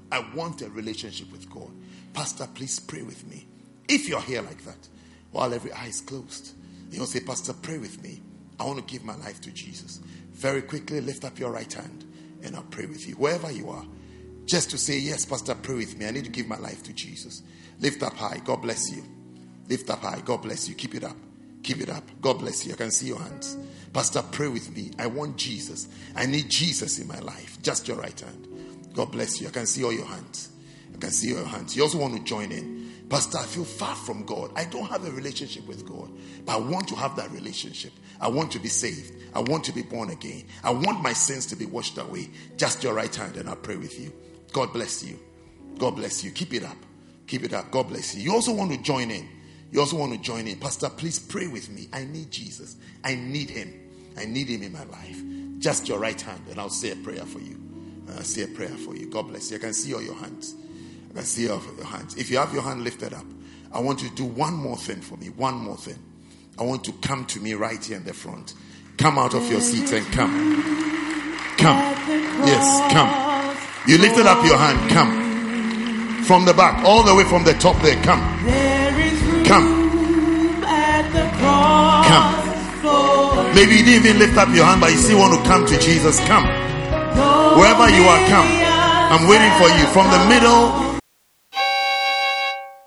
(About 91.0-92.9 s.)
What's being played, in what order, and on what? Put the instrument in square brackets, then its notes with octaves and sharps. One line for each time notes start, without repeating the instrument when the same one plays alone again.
[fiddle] C#5 G5